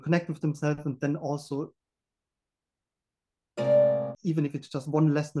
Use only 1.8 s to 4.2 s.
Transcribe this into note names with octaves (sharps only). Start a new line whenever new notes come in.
A2 C3 G#3 A#4 D5 F5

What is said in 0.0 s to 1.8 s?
connect with themselves. And then also